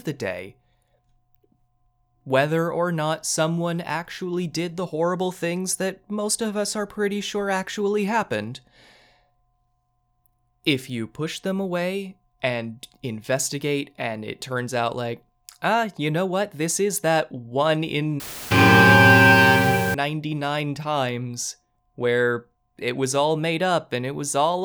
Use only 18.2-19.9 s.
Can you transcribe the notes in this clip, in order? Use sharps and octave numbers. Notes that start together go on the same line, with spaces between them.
F#2 A2 C3 G5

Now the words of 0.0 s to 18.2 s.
the day whether or not someone actually did the horrible things that most of us are pretty sure actually happened. If you push them away and investigate and it turns out like ah you know what? This is that 1 in